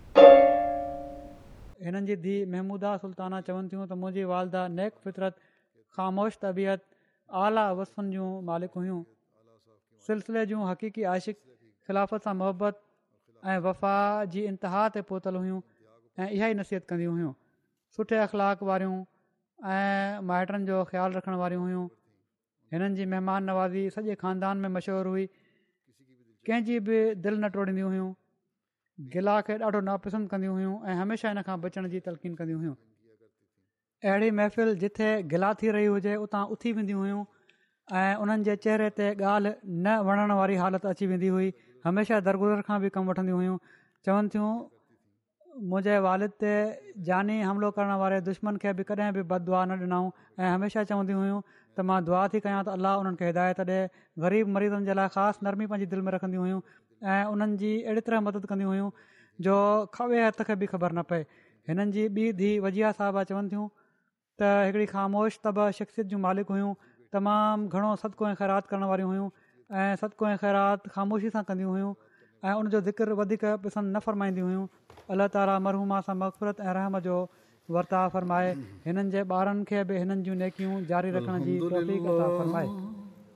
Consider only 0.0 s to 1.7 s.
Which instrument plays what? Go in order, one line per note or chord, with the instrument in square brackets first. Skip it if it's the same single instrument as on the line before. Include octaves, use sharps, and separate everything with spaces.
[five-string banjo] C#4 D4 C#5 F5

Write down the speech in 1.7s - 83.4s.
हिननि जी धीउ महमूदा सुल्ताना चवनि थियूं त मुंहिंजी वालदा नेक फितरत ख़ामोश तबियत आला वसुनि जूं मालिक हुइयूं सिलसिले जूं हक़ीक़ी आशिक़ ख़िलाफ़त सां मुहबत ऐं वफ़ा जी इंतिहा ते पहुतलु ऐं इहा ई नसीहत कंदी हुयूं सुठे अख़लाक वारियूं ऐं माइटनि जो ख़्यालु रखण वारी हुयूं हिननि जी महिमान नवाज़ी सॼे खानदान में मशहूरु हुई कंहिंजी बि दिलि न टोड़ींदी हुयूं गिला खे ॾाढो नापसंद कंदी हुइयूं ऐं हमेशह हिन खां बचण जी तलकीन कंदियूं हुयूं अहिड़ी महफ़िल जिथे गिला थी रही हुजे उतां उथी वेंदियूं हुइयूं ऐं उन्हनि जे चेहरे ते ॻाल्हि न वणण वारी हालति अची वेंदी हुई हमेशह दरगुज़र खां बि कमु वठंदियूं हुइयूं चवनि थियूं मुंहिंजे वालिद ते जानी हमिलो करण वारे दुश्मन खे बि कॾहिं बि बद दुआ न ॾिनऊं ऐं हमेशह चवंदियूं हुयूं त मां दुआ थी कयां त अलाह उन्हनि खे हिदायत ॾिए ग़रीब मरीज़नि जे लाइ ख़ासि नरमी पंहिंजी दिलि में रखंदियूं हुयूं ऐं उन्हनि जी अहिड़ी तरह मदद कंदियूं हुयूं जो खावे हथ खे बि ख़बर न पए हिननि जी ॿी धीउ वज़िया साहबा चवनि थियूं त हिकिड़ी ख़ामोश तब शख़्सियत जूं मालिक हुयूं तमामु घणो सदको ऐं ख़ैरात करण वारी हुयूं ख़ैरात ख़ामोशी सां कंदियूं हुयूं ऐं उनजो ज़िक्र वधीक पिसंदि न फ़रमाईंदियूं हुयूं अलाह ताला मरहूमा सां मक़फ़रत ऐं रहम जो वर्ताव फ़रमाए हिननि जे ॿारनि खे बि हिननि जूं नेकियूं जारी रखण जी